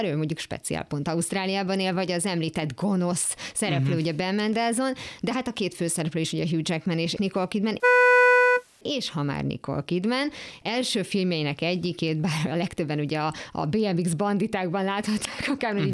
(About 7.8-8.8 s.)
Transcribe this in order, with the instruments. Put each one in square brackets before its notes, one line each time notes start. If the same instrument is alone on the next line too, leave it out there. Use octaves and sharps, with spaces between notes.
[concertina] B4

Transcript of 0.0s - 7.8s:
ő mondjuk speciál pont Ausztráliában él, vagy az említett gonosz szereplő, uh-huh. ugye Ben Mendelsohn, de hát a két főszereplő is ugye Hugh Jackman és Nicole Kidman,